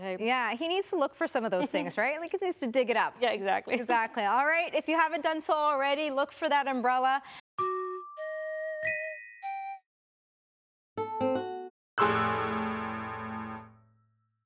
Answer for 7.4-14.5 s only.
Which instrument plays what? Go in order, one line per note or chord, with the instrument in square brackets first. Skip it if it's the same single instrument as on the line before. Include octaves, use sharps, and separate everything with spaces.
[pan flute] F#4 [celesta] D6
[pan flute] D#5
[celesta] A#6 B6 D#7
[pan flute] G5
[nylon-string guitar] A4
C4
F#4
[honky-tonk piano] F1 A2 G#4 C6 E6 F#6